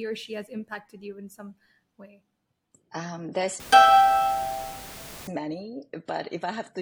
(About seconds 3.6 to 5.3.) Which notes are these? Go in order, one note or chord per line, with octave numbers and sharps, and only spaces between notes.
E5 G5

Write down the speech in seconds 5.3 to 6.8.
many, but if I have to